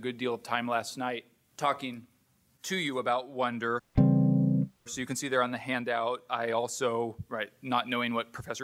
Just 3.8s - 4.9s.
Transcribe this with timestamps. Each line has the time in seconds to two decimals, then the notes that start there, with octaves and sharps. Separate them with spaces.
3.97 C#3 E3 G3 C4